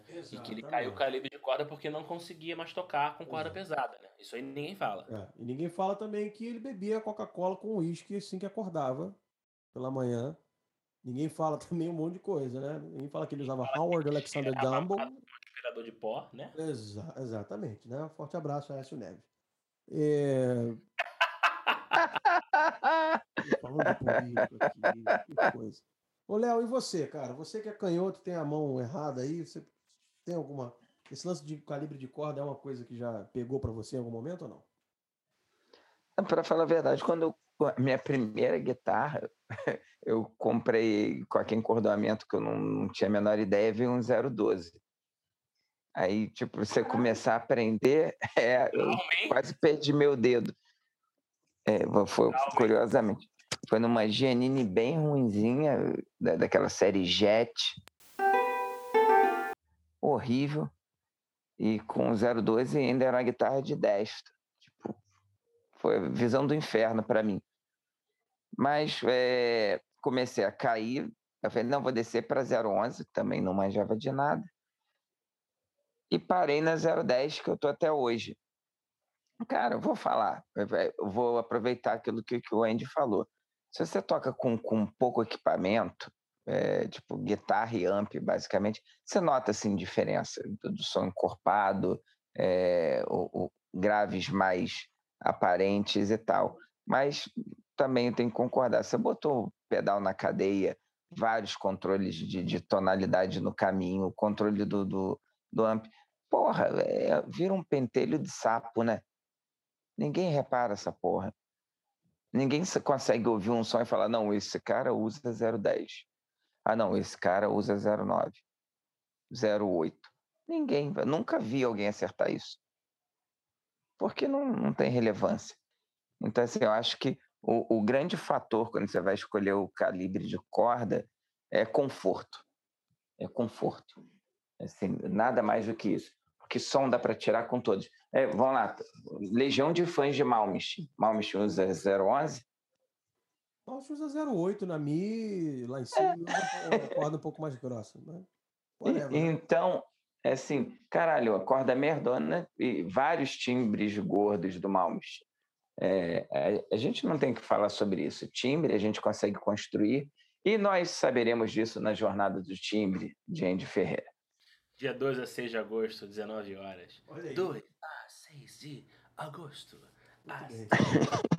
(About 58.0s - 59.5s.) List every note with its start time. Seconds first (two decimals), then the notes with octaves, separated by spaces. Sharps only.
58.19 G4
58.33 B4
58.94 A4
59.09 G4
59.23 F4